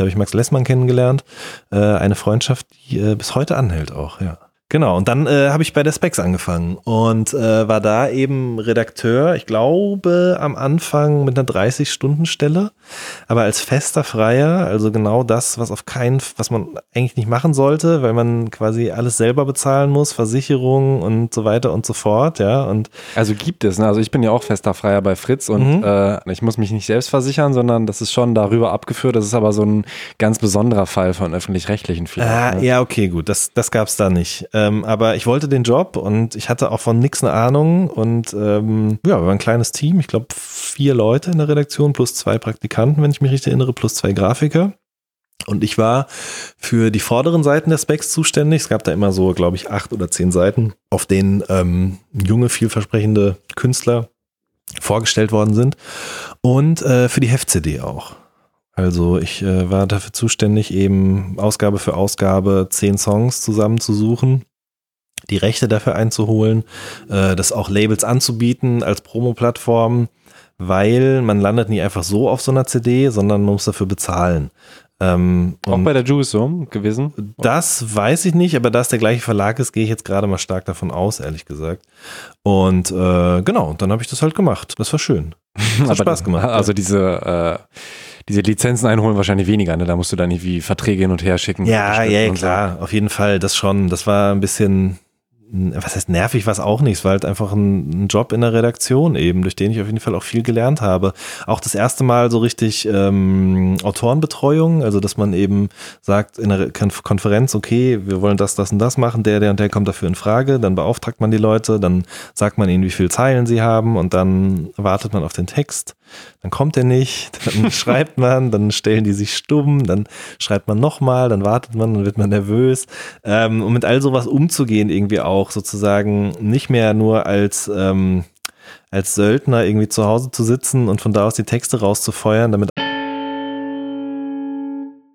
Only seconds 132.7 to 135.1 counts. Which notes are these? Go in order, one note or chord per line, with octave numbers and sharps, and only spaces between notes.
C#4 A4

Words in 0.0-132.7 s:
Da habe ich Max Lessmann kennengelernt. Äh, eine Freundschaft, die äh, bis heute anhält auch. Ja. Genau, und dann äh, habe ich bei der Specs angefangen und äh, war da eben Redakteur, ich glaube am Anfang mit einer 30-Stunden-Stelle, aber als fester Freier, also genau das, was auf keinen, was man eigentlich nicht machen sollte, weil man quasi alles selber bezahlen muss, Versicherung und so weiter und so fort, ja. Und also gibt es, ne? also ich bin ja auch fester Freier bei Fritz und mhm. äh, ich muss mich nicht selbst versichern, sondern das ist schon darüber abgeführt, das ist aber so ein ganz besonderer Fall von öffentlich-rechtlichen Firmen. Ah, ne? Ja, okay, gut, das, das gab es da nicht ähm, aber ich wollte den Job und ich hatte auch von nichts eine Ahnung. Und ähm, ja, wir waren ein kleines Team. Ich glaube, vier Leute in der Redaktion plus zwei Praktikanten, wenn ich mich richtig erinnere, plus zwei Grafiker. Und ich war für die vorderen Seiten der Specs zuständig. Es gab da immer so, glaube ich, acht oder zehn Seiten, auf denen ähm, junge, vielversprechende Künstler vorgestellt worden sind. Und äh, für die Heft-CD auch. Also ich äh, war dafür zuständig, eben Ausgabe für Ausgabe zehn Songs zusammenzusuchen die Rechte dafür einzuholen, äh, das auch Labels anzubieten als Promo-Plattform, weil man landet nie einfach so auf so einer CD, sondern man muss dafür bezahlen. Ähm, auch bei der Juice so gewesen? Das weiß ich nicht, aber da es der gleiche Verlag ist, gehe ich jetzt gerade mal stark davon aus, ehrlich gesagt. Und äh, genau, dann habe ich das halt gemacht. Das war schön. Das hat Spaß gemacht. Also diese äh, diese Lizenzen einholen wahrscheinlich weniger, ne? Da musst du dann irgendwie Verträge hin und her schicken. Ja, ja, klar, so. auf jeden Fall, das schon. Das war ein bisschen, was heißt nervig, was auch nicht. Es war halt einfach ein, ein, Job in der Redaktion eben, durch den ich auf jeden Fall auch viel gelernt habe. Auch das erste Mal so richtig ähm, Autorenbetreuung, also dass man eben sagt in der Konferenz, okay, wir wollen das, das und das machen, der, der und der kommt dafür in Frage, dann beauftragt man die Leute, dann sagt man ihnen, wie viele Zeilen sie haben und dann wartet man auf den Text dann kommt er nicht, dann schreibt man, dann stellen die sich stumm, dann schreibt man nochmal, dann wartet man, dann wird man nervös. Ähm, um mit all sowas umzugehen, irgendwie auch sozusagen nicht mehr nur als, ähm, als Söldner irgendwie zu Hause zu sitzen und von da aus die Texte rauszufeuern, damit